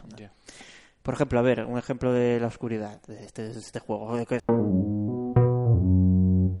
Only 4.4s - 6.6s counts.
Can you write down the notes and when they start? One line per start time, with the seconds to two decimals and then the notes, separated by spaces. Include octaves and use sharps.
4.49 A#2
4.60 G#2
4.70 F#2
4.80 G#2
5.08 B2
5.36 B2
5.66 A#2
5.74 F2
5.81 F#2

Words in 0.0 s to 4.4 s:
una- Ya. Por ejemplo, a ver, un ejemplo de la oscuridad de este, de este juego, que